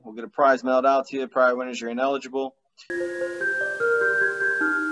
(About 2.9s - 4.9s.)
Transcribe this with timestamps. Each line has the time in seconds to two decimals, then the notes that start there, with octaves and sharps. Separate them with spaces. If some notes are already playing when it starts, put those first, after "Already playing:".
Already playing: F4 C5 G#6 A#6
3.00 C5
3.21 C5
3.40 G4 G6
3.61 D5
3.80 A#4 F6
4.01 G4 G6
4.14 G6
4.21 G4 G#6
4.40 G4 G6
4.61 D#4 F6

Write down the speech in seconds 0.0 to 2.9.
We'll get a prize mailed out to you. Prize winners are ineligible.